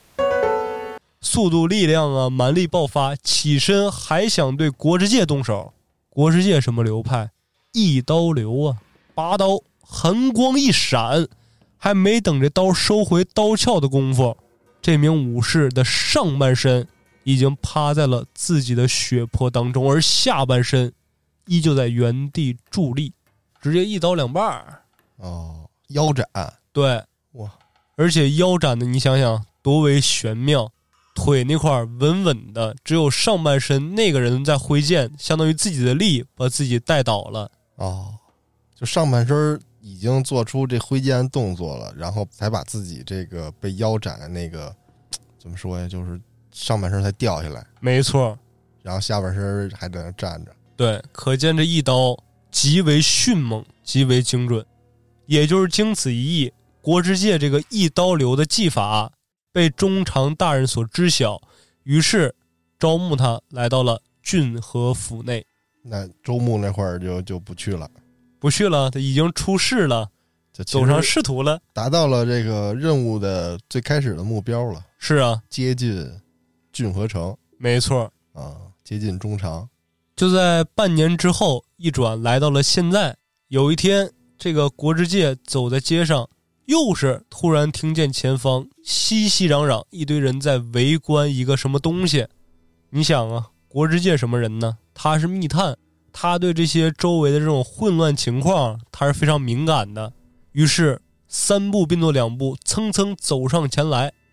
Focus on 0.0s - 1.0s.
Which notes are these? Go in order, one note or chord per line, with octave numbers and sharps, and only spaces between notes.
B3 C#5
B4
A4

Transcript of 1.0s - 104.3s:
速度、力量啊、蛮力爆发，起身还想对国之介动手。国之介什么流派？一刀流啊，拔刀，寒光一闪，还没等这刀收回刀鞘的功夫，这名武士的上半身。已经趴在了自己的血泊当中，而下半身依旧在原地伫立，直接一刀两半儿。哦，腰斩，对，哇！而且腰斩的，你想想多为玄妙，腿那块稳稳的，只有上半身那个人在挥剑，相当于自己的力把自己带倒了。哦，就上半身已经做出这挥剑动作了，然后才把自己这个被腰斩的那个怎么说呀？就是。上半身才掉下来，没错，然后下半身还在那站着。对，可见这一刀极为迅猛，极为精准。也就是经此一役，国之界这个一刀流的技法被中常大人所知晓，于是招募他来到了郡和府内。那周牧那会儿就就不去了，不去了，他已经出仕了，就走上仕途了，达到了这个任务的最开始的目标了。是啊，接近。郡和城，没错啊，接近中长。就在半年之后，一转来到了现在。有一天，这个国之界走在街上，又是突然听见前方熙熙攘攘，一堆人在围观一个什么东西。你想啊，国之界什么人呢？他是密探，他对这些周围的这种混乱情况，他是非常敏感的。于是三步并作两步，蹭蹭走上前来。